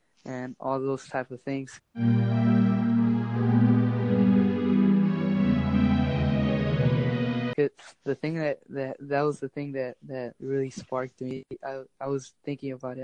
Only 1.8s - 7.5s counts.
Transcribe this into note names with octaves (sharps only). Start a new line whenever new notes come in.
A#2 G3 A#3 G5
E5
A#2 A#3
G#4
A#2 G#3 B3 G4
G4
G2 G3 B3 G#4
G2 E3 G3
C#5
E2 C#3 G#3 B3 E5
G5
D#2 C#3 E3 G#3 D#5
C#5
B2 A#3 B4
D#5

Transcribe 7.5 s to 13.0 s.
Cause the thing that that that was the thing that that really sparked me. I I was thinking about it.